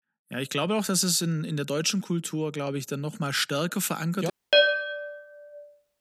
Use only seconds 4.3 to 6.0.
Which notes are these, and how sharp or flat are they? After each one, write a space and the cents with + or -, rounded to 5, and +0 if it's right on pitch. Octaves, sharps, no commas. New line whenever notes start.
D5 -10